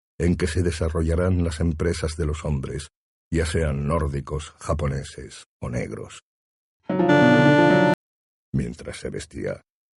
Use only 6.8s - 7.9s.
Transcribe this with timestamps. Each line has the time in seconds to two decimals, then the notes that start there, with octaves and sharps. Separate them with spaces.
6.89 F#3
6.99 F3
7.09 D3 D4
7.21 B2
7.33 D3
7.45 D3
7.58 F3
7.70 F#3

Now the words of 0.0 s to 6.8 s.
en que se desarrollarán las empresas de los hombres, ya sean nórdicos, japoneses o negros.